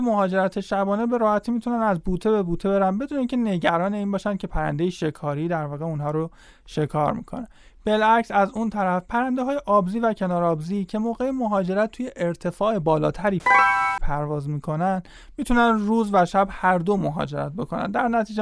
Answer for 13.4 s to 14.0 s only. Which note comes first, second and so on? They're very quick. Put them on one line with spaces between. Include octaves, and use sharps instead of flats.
B5 G5 C#6 E6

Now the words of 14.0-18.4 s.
پرواز می‌کنن می‌تونن روز و شب هر دو مهاجرت بکنن. در نتیجه